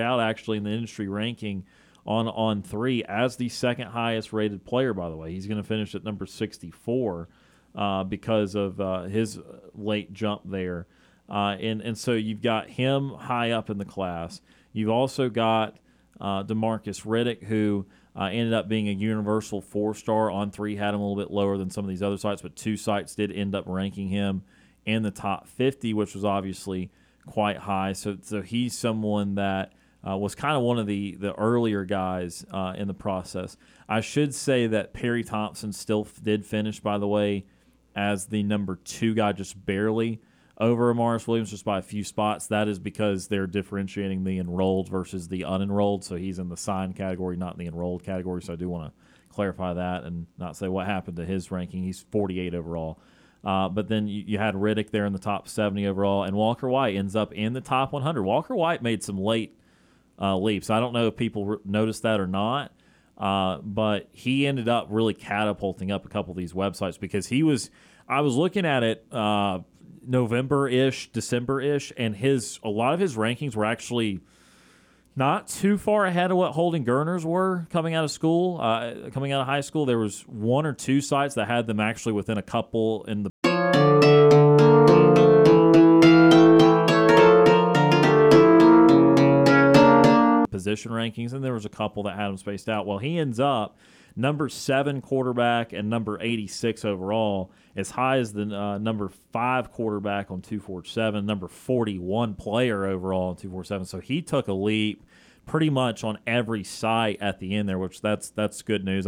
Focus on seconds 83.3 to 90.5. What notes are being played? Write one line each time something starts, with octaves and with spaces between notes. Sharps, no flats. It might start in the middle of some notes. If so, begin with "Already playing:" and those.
F3 C#5
D3 D5
D3 E5
D3
A#3
F3
A3
E3
E3
E3 F5
A3 G5
E3 G5
A3 C#5
A#4
F3 A4
F3 A#4
D3 A#4
F4
A3 G4
F3 E4
A#3
C#3
C#3
C#3 C#4
A#3 D4
A#3 D4